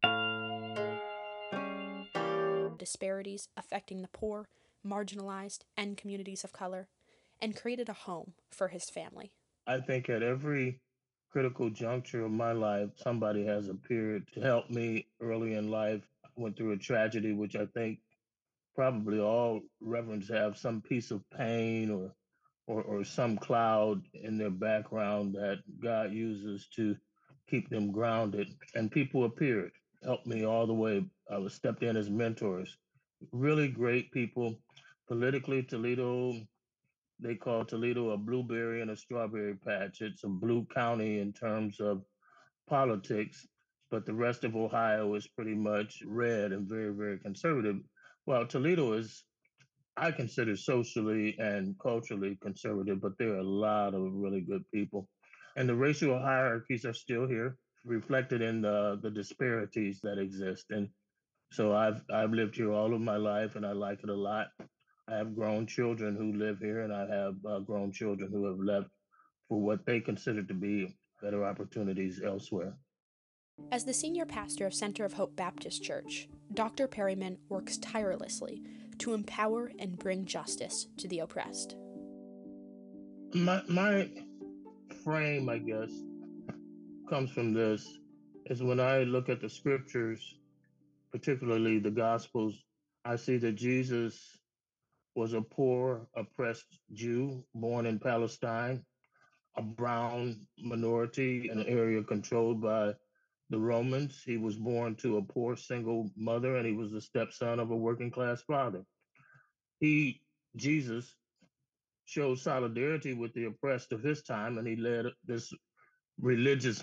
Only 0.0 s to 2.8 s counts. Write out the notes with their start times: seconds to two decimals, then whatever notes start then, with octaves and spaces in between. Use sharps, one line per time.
0.04 A2 F5
0.76 G#3
1.52 G3 C#4
2.15 E3 G3 A#3 C#4 G4